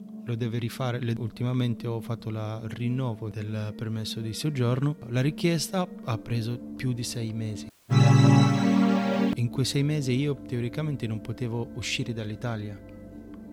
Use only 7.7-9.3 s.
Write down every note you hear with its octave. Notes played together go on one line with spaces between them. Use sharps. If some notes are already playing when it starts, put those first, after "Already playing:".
A#2 C#3 G3 C#4 E6 B6
G3 A#3 C#4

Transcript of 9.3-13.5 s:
In quei sei mesi io teoricamente non potevo uscire dall'Italia